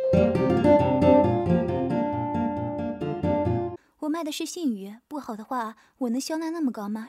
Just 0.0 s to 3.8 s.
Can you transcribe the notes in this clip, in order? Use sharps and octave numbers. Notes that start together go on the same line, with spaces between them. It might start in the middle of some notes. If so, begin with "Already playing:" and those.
Already playing: C5
G3 A#3
C3 G4
F4
A#3
D4
C3 D4
G3 C4 D4
A#2 F4
F3 A#3 G4
C3 F4
A#3 D4
A#2
A#3
A#2
A#3
D3 F4
G3 A#3 D4
A#2 F4